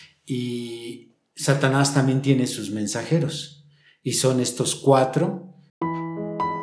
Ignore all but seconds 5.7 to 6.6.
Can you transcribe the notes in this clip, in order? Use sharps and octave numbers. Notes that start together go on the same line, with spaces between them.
E3 B5
G#3
B5